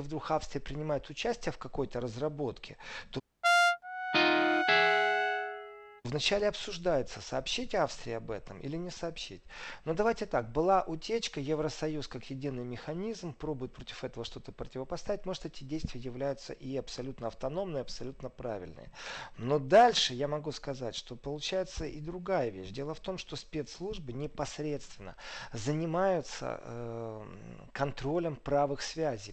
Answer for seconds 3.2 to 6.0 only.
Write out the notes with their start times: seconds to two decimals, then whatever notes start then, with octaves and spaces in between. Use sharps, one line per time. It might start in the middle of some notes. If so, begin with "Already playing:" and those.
3.45 F5
3.85 F#5
4.14 D#4 F4 D#5
4.68 G#4 E5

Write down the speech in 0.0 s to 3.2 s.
вдруг Австрия принимает участие в какой-то разработке, то